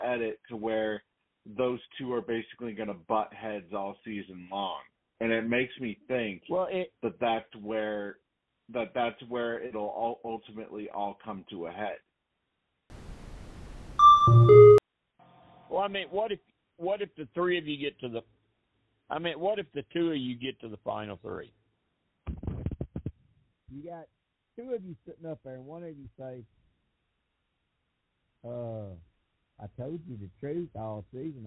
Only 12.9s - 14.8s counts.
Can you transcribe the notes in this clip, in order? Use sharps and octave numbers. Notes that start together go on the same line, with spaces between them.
D6
A#2
G#4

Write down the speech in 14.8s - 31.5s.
well, I mean, what if what if the three of you get to the I mean, what if the two of you get to the final three? You got two of you sitting up there, and one of you say, "Uh, I told you the truth all season.